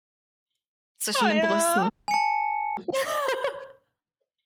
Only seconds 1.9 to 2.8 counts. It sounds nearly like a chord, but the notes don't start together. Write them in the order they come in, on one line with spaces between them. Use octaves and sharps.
G#5 C#7 A5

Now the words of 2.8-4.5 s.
Brüsten.